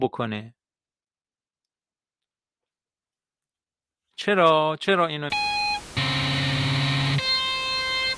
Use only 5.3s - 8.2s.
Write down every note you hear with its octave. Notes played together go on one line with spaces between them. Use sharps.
G#5
C#3 C4
C5